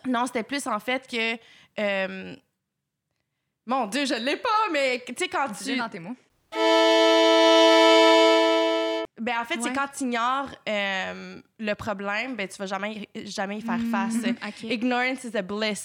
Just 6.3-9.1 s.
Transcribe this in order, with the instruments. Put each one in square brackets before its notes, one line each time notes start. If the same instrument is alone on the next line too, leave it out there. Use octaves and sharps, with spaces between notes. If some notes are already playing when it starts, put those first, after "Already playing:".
[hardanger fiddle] E4 A4